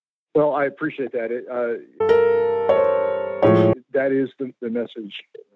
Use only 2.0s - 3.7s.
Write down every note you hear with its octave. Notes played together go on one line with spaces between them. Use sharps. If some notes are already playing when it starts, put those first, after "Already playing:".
Already playing: G2 A4
A#4
C#5
C5
A2 F3 G#3 C#5